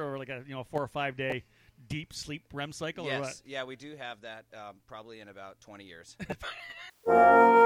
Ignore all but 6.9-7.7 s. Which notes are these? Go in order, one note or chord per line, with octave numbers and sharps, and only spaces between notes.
F#2 F3 A#3 A#4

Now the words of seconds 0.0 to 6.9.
or like a you know four or five day deep sleep REM cycle, or what? yes, yeah, we do have that um, probably in about 20 years.